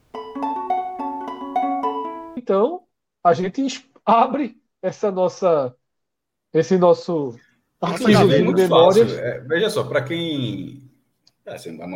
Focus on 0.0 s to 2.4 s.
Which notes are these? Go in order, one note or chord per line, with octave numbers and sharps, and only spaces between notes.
A4 B5
C#4
A5
F#4
F#5
F#4
C#4 A5
F#4
B5
C#4
F#5
C#4
A4 B5
E4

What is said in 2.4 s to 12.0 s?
Então, a gente abre essa nossa esse nosso arquivo de memórias. É, veja só, para quem assim,